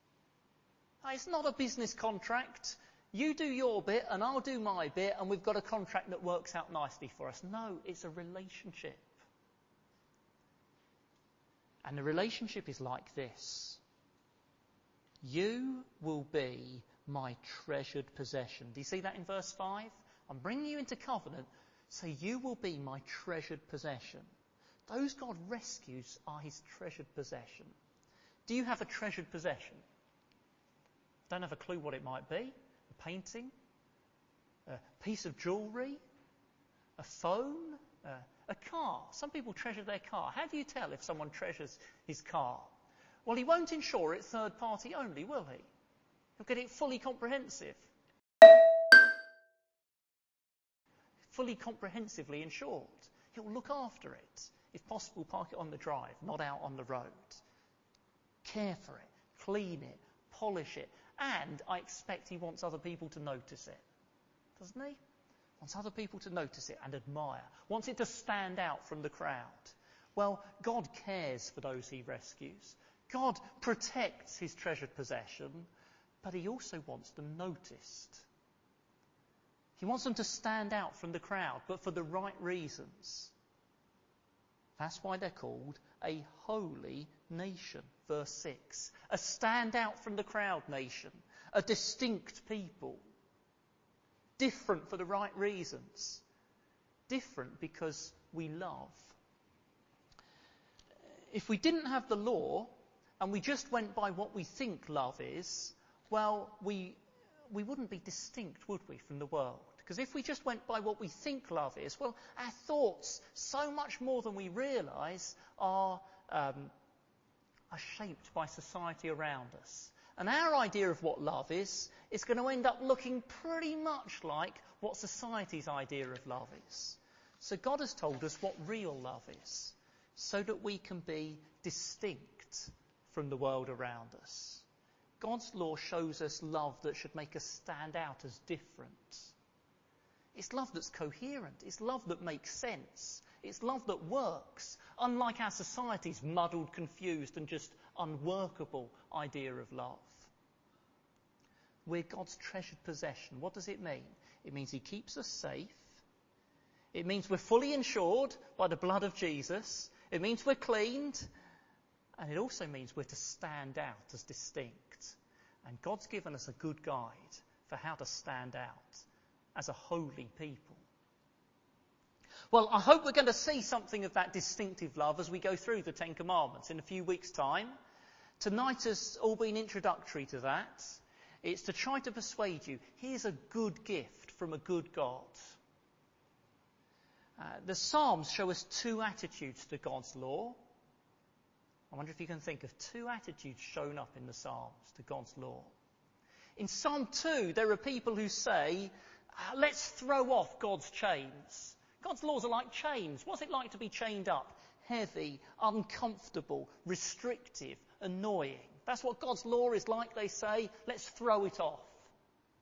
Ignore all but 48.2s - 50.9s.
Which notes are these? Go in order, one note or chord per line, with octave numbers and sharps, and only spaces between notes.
E5
G6